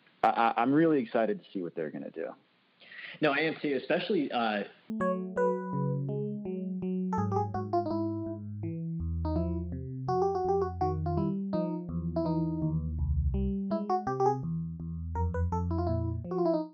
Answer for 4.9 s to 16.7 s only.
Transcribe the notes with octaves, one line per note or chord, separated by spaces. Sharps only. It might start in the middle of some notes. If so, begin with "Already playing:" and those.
Already playing: A3
F#3 C#5
F#3 B4
C#3
G#3
F#3
F#3
A4
G#2 G#4
G4
G#4
G#2 F#4
F4
D#4
G#2 E4
G#2
E3
E2
D#4
F3 E4
C3
F2 F#4
G4
F#4
F2 G4
F#4
D#3 F#4
F4
G3 E4
F3 D#4
E2
E4
E3 D#4
D#2
C2
G3
G#3 E4
F#4
C3 G4
G4
G#4
E2
E2
F2 A#4
B4
F2 A4
E4
F4
A#2 E4
F3
F#4
F4
E4
D#4